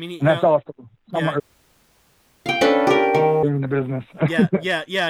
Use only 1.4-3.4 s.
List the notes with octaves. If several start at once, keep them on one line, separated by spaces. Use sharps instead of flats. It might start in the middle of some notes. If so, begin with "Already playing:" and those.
F5 G5
C#4 D4 A4 B4
G4 A#4
D#3